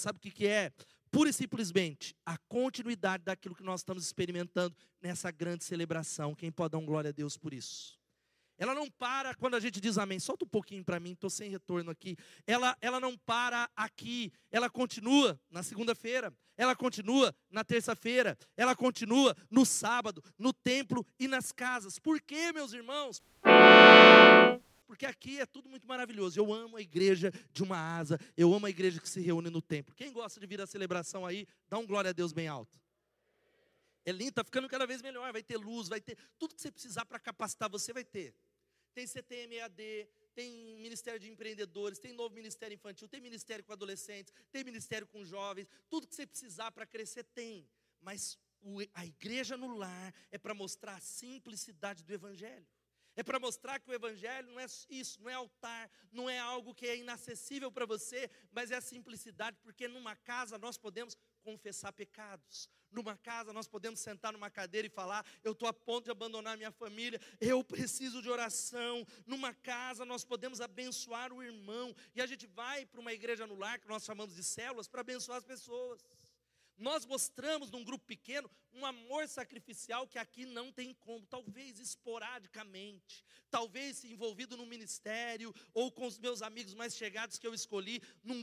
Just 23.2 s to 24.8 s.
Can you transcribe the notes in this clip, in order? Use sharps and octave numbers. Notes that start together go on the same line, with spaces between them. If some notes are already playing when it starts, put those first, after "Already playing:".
F3 F#3 A3 B3 D4 F#4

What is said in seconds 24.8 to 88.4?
Porque aqui é tudo muito maravilhoso. Eu amo a igreja de uma asa. Eu amo a igreja que se reúne no templo. Quem gosta de vir à celebração aí, dá um glória a Deus bem alto. É lindo, está ficando cada vez melhor. Vai ter luz, vai ter tudo que você precisar para capacitar você, vai ter tem CTMAD, tem Ministério de Empreendedores, tem novo Ministério Infantil, tem Ministério com adolescentes, tem Ministério com jovens, tudo que você precisar para crescer tem. Mas a igreja no lar é para mostrar a simplicidade do Evangelho. É para mostrar que o Evangelho não é isso, não é altar, não é algo que é inacessível para você, mas é a simplicidade, porque numa casa nós podemos confessar pecados. Numa casa, nós podemos sentar numa cadeira e falar: Eu estou a ponto de abandonar minha família, eu preciso de oração. Numa casa, nós podemos abençoar o irmão. E a gente vai para uma igreja no lar, que nós chamamos de células, para abençoar as pessoas. Nós mostramos num grupo pequeno um amor sacrificial que aqui não tem como, talvez esporadicamente, talvez envolvido no ministério ou com os meus amigos mais chegados que eu escolhi, num